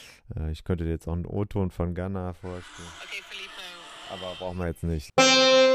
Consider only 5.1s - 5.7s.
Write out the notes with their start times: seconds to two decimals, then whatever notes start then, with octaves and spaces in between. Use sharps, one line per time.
5.18 C4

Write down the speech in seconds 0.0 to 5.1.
Äh, ich könnte dir jetzt auch einen O-Ton von Ghana vorstellen. Okay, aber brauchen wir jetzt nicht.